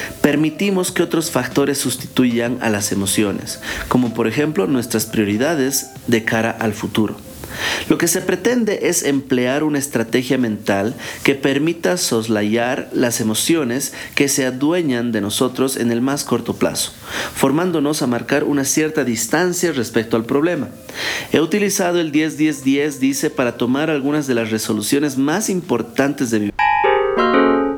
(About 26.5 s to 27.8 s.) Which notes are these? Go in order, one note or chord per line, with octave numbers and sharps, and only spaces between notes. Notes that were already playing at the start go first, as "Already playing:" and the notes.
G#5 A5 B5 G#6 A#6 D7
G4 G#4 A#4 C5
A#3 F#4 D#5 C6 E6 F6
C#4 G#4 A4 C5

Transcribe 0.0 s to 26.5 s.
permitimos que otros factores sustituyan a las emociones, como por ejemplo nuestras prioridades de cara al futuro. Lo que se pretende es emplear una estrategia mental que permita soslayar las emociones que se adueñan de nosotros en el más corto plazo, formándonos a marcar una cierta distancia respecto al problema. He utilizado el 10-10-10, dice, para tomar algunas de las resoluciones más importantes de mi